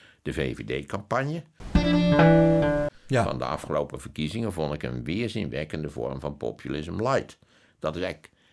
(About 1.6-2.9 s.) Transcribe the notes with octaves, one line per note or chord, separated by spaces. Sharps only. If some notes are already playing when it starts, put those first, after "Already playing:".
F3 D4
E4
D4
D3
E3
D3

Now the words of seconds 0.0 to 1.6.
de VVD-campagne